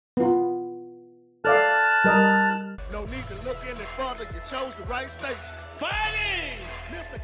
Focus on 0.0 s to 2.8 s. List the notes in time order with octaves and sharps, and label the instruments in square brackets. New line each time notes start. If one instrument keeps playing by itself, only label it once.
[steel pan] B3 F4
[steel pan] A4 D5 F5 [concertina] A5 F6 F#6
[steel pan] G3 A#4 D#5